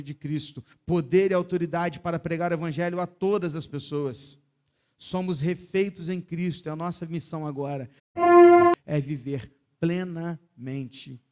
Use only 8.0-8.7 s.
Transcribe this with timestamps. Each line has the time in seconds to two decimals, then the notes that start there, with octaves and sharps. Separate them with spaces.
8.19 F4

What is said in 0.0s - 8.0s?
de Cristo, poder e autoridade para pregar o evangelho a todas as pessoas. Somos refeitos em Cristo, e a nossa missão agora